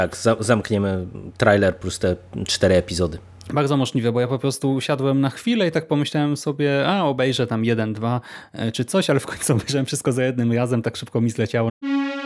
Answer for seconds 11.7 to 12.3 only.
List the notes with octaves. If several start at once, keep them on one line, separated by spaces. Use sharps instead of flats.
C#4